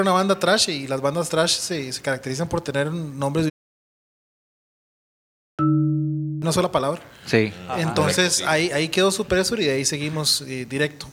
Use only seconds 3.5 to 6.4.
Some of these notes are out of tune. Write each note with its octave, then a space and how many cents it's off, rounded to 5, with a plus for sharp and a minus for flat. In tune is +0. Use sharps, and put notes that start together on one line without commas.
D3 +0 D#4 +0 E6 +0